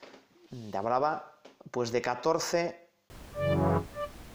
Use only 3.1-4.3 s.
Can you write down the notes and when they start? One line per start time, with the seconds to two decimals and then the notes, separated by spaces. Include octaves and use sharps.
3.35 F#2 C#3 E3 D5
3.95 D5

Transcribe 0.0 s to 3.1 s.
hablaba pues de 14